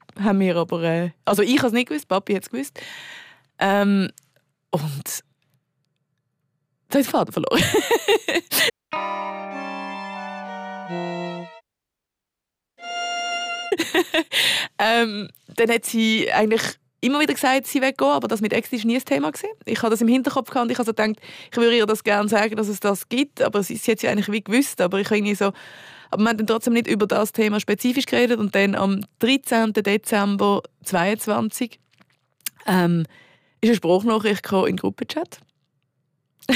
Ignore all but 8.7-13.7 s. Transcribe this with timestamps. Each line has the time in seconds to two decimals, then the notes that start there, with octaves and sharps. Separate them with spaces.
8.93 G3 D#4 F4 A#5 B5
9.52 C#4 A5 C6
10.14 F#5
10.46 A#4
10.87 F3 A#4 E5
12.82 F5 F6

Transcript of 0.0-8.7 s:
Haben wir aber, äh, also ich habe es nicht gewusst, Papi hat es gewusst. Ähm, und Jetzt habe ich den Faden verloren.